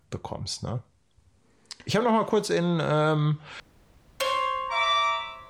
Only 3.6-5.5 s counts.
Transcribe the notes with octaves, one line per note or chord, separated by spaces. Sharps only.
C5 C#5
E5 A#5 D6